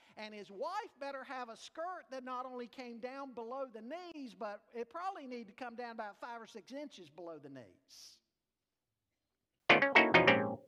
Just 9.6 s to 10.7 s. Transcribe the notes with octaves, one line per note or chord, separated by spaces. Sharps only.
D#3 A3 B3 C#4 F4 D5
C#4
A#3 C#4 D#4 E4 F#4 A4
E2 B2 F3 C#4 D#4
A#1 G#2 C4 C#4 G4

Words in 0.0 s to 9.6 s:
And his wife better have a skirt that not only came down below the knees, but it probably needed to come down about five or six inches below the knees.